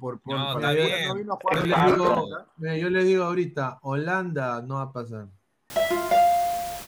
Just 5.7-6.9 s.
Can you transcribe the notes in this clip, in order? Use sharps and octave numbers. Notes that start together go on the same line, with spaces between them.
E5
F4
F5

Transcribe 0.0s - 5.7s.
Por, por, No, para está que bien. no vino a Yo jugar les, Exacto. digo, mira, yo les digo ahorita, Holanda no va a pasar.